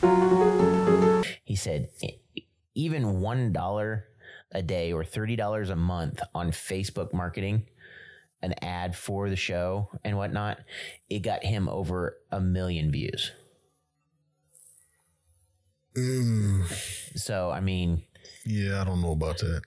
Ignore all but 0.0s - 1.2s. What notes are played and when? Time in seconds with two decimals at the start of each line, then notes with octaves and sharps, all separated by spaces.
0.03 F#3 F4
0.22 F#4
0.31 F#3
0.41 G#4
0.59 F#2 A4
0.74 A4
0.87 F#2 G#4
1.02 A4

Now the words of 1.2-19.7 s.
He said even one dollar a day or thirty dollars a month on Facebook marketing, an ad for the show and whatnot, it got him over a million views. So I mean, yeah, I don't know about that.